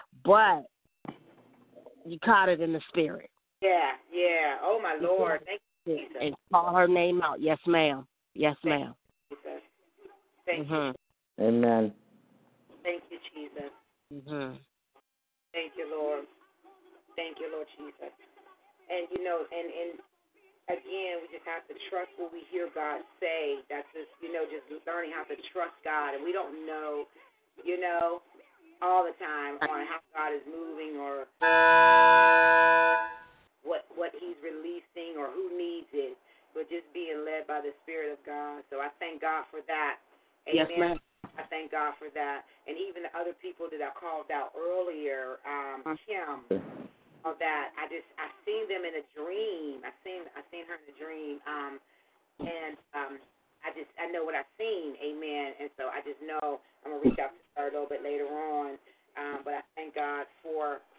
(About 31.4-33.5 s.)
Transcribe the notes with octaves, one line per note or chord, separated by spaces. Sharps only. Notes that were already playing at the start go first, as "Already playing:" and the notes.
E4 B4 A5